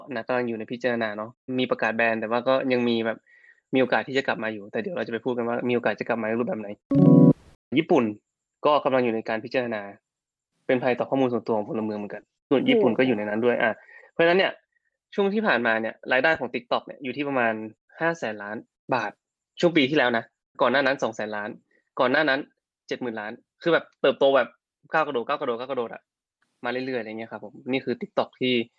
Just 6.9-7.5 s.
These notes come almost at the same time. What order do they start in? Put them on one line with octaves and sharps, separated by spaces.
C#4 D3 F#3 E3 B3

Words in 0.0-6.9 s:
นะกำลังอยู่ในพิจารณาเนาะมีประกาศแบนแต่ว่าก็ยังมีแบบมีโอกาสที่จะกลับมาอยู่ แต่เดี๋ยวเราจะไปพูดกันว่ามีโอกาสจะกลับมาในรูปแบบไหน